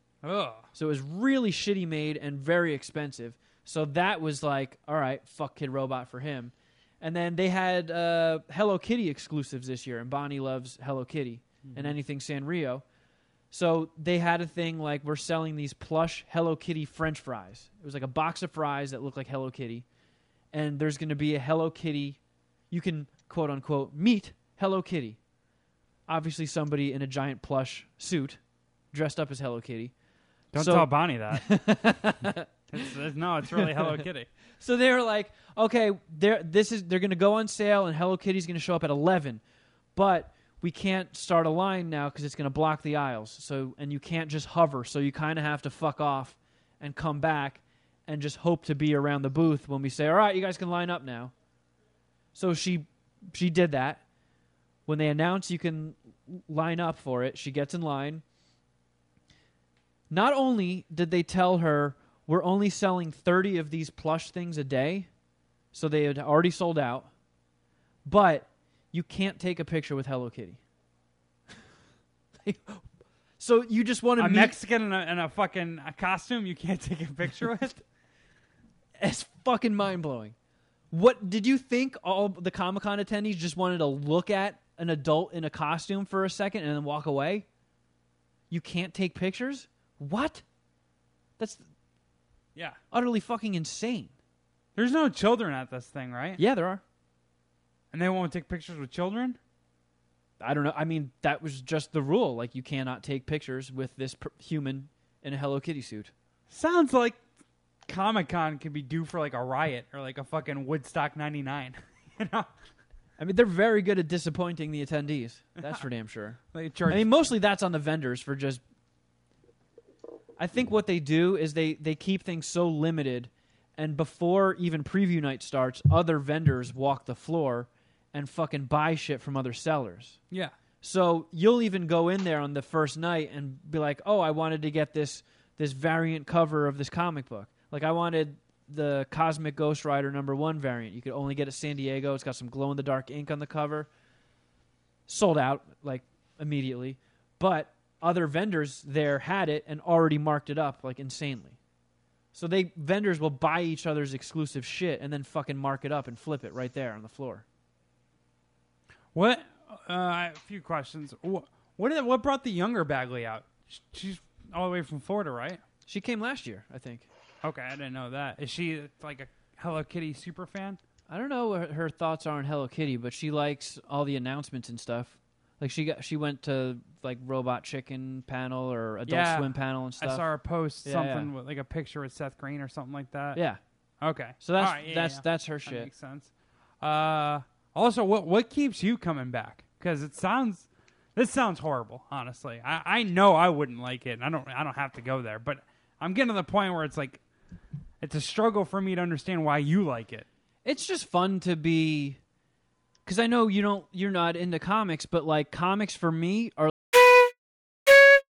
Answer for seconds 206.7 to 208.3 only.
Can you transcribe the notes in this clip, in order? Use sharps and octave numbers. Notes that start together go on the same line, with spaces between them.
B4
C#5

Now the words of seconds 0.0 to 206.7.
Ugh. So it was really shitty made and very expensive. So that was like, all right, fuck Kid Robot for him. And then they had uh, Hello Kitty exclusives this year, and Bonnie loves Hello Kitty and anything Sanrio. So they had a thing like we're selling these plush Hello Kitty French fries. It was like a box of fries that looked like Hello Kitty, and there's going to be a Hello Kitty. You can quote unquote meet Hello Kitty. Obviously, somebody in a giant plush suit, dressed up as Hello Kitty. Don't So- tell Bonnie that. it's, it's- no, it's really Hello Kitty. So they were like, okay, they're this is they're going to go on sale, and Hello Kitty's going to show up at eleven, but we can't start a line now because it's going to block the aisles. So and you can't just hover, so you kind of have to fuck off and come back and just hope to be around the booth when we say, all right, you guys can line up now. So she she did that. When they announce you can line up for it, she gets in line. Not only did they tell her we're only selling 30 of these plush things a day, so they had already sold out, but you can't take a picture with Hello Kitty. so you just want to A meet Mexican in a, in a fucking a costume you can't take a picture with? It's fucking mind blowing. What did you think? All the Comic Con attendees just wanted to look at an adult in a costume for a second and then walk away. You can't take pictures. What? That's yeah. utterly fucking insane. There's no children at this thing, right? Yeah, there are. And they won't take pictures with children? I don't know. I mean, that was just the rule. Like, you cannot take pictures with this per- human in a Hello Kitty suit. Sounds like Comic Con could be due for like a riot or like a fucking Woodstock 99. you know? I mean, they're very good at disappointing the attendees. That's for damn sure. Charge I mean, mostly that's on the vendors for just. I think what they do is they they keep things so limited, and before even preview night starts, other vendors walk the floor and fucking buy shit from other sellers. Yeah. So you'll even go in there on the first night and be like, "Oh, I wanted to get this this variant cover of this comic book. Like I wanted the Cosmic Ghost Rider number 1 variant. You could only get it San Diego. It's got some glow in the dark ink on the cover. Sold out like immediately. But other vendors there had it and already marked it up like insanely. So they vendors will buy each other's exclusive shit and then fucking mark it up and flip it right there on the floor. What? Uh, a few questions. What, what, did, what brought the younger Bagley out? She's all the way from Florida, right? She came last year, I think. Okay, I didn't know that. Is she like a Hello Kitty super fan? I don't know what her thoughts are on Hello Kitty, but she likes all the announcements and stuff. Like she got, she went to like Robot Chicken panel or Adult Yeah. Swim panel and stuff. I saw her post Yeah, something yeah. with like a picture with Seth Green or something like that. Yeah, Okay. so that's All right, yeah, that's yeah. that's her That shit. makes sense. Uh, also, what what keeps you coming back? Because it sounds this sounds horrible. Honestly, I, I know I wouldn't like it. And I don't I don't have to go there, but I'm getting to the point where it's like it's a struggle for me to understand why you like it. It's just fun to be, because I know you don't, you're not into comics, but like comics for me are